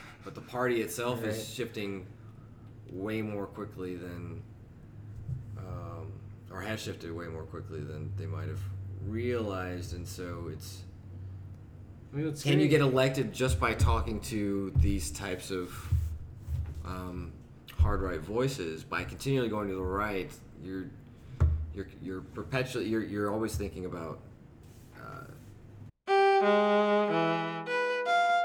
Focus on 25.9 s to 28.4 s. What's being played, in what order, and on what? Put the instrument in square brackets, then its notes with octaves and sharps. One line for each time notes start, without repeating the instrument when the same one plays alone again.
[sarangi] G4
G#3
E3
B4
F5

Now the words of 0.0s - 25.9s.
but the party itself right. is shifting way more quickly than, um, or has shifted way more quickly than they might have realized, and so it's. I mean, can you get elected just by talking to these types of um, hard right voices? By continually going to the right, you're you're you're perpetually you're you're always thinking about uh,